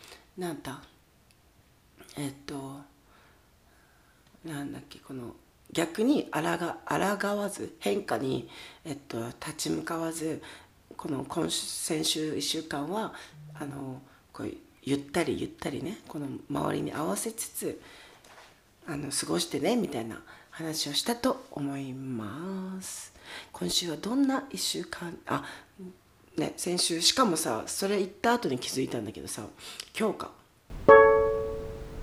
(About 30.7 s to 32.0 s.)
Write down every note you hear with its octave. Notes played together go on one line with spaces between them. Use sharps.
A4 C#5